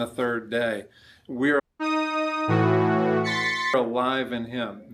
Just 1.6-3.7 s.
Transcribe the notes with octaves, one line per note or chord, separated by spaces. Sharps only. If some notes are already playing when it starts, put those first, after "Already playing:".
D#4 D#6
A2 E3 F#4
C6 A6 B6 C#7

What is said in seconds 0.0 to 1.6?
the third day. We're